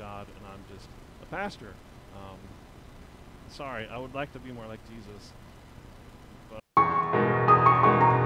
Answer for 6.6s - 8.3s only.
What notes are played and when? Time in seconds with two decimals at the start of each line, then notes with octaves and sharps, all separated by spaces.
6.77 E2 C#6
7.13 B2 G#3 D#4 A#4
7.47 E2 D#6
7.66 C#6
7.83 B2 G#3 D#4 A#4 C#6
8.01 A#5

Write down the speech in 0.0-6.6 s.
God, and I'm just a pastor. Um, sorry, I would like to be more like Jesus, but